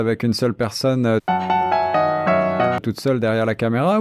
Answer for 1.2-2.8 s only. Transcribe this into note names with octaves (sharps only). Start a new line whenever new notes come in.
F#2 F#5 A5
F#5 A5
F#3
E5 G#5
D#3 D#5 F#5
F#2 C#5 E5
B2 D#5 F#5